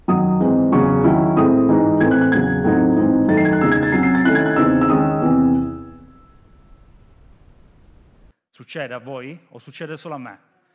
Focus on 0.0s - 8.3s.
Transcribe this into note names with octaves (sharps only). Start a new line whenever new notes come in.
F#2 D#3 F#3 D#6
G#2 E3 G#3 C4
E2 C#3 F#3 C#6
D#3 F#3 C#4 E4
A2 G#3 C4 E4 D#6
G#2 E3 G#3 D#4
A2 E3 C4 G#6
F#6
F#6
E2 C#3 F#3 G#6
A2 F#3 C4 D#4
G#2 E3 C4 D#4
F#2 D#3 A3 D#4 A6
C7
G#6
F#6
E2 C#3 G#3 D#4 E6
G#6
A6
C3 F#3 C#4 C7
C7
A6
D#3 A3 C#4 E4 F#6
G#6
F#6
E2 C#3 E3 C4 D#4 E6
E6
D#3 G#3 C#4 D#6
E2 C3 E3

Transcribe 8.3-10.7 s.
Succede a voi o succede solo a me?